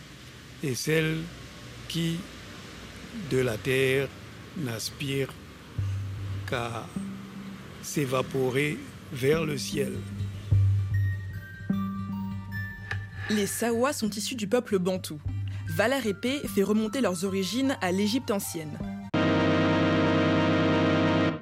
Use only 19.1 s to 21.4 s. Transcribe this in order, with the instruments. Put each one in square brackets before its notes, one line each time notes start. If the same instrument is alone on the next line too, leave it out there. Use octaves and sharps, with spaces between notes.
[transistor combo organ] G2 D#3 E3 A#3 C4 D#4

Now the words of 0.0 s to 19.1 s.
et celle qui, de la terre, n'aspire qu'à s'évaporer vers le ciel. Les sawas sont issus du peuple bantou. Valère Épée fait remonter leurs origines à l'Égypte ancienne.